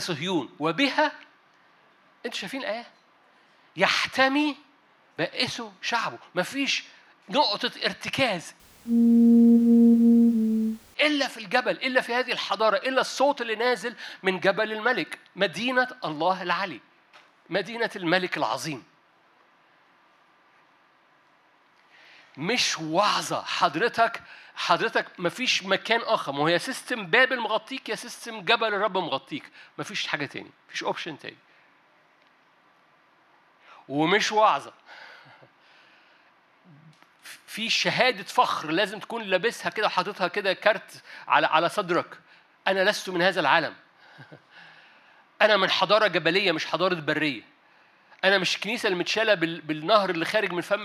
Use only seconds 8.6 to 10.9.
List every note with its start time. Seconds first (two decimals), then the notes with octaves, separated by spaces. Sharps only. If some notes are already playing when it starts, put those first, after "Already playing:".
8.87 A#3
9.60 A#3
9.97 A#3
10.32 A3